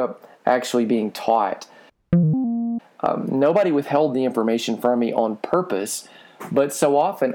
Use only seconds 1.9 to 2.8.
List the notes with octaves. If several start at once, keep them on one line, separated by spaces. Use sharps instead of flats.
F3
D#3
C4
A#3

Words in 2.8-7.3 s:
Um, nobody withheld the information from me on purpose, but so often